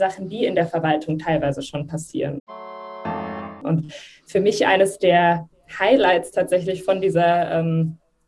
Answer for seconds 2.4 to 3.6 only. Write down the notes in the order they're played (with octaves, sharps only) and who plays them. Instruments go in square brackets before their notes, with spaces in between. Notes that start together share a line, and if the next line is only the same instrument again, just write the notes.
[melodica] F#3 A3 C6
[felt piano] G#1 F2 A5